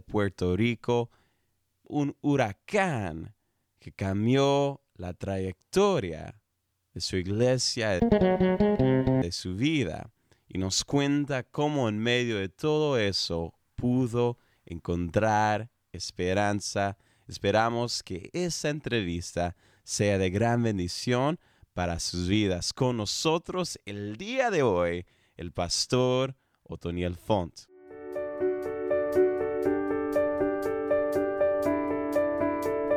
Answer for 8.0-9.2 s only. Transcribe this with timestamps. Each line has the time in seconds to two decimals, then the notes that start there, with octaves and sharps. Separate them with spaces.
8.02 A#3
8.12 G#3
8.21 F#3
8.40 F#3
8.60 G#3
8.79 C3
9.07 C3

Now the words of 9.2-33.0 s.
de su vida y nos cuenta cómo en medio de todo eso pudo encontrar esperanza. Esperamos que esa entrevista sea de gran bendición para sus vidas. Con nosotros el día de hoy, el pastor Otoniel Font.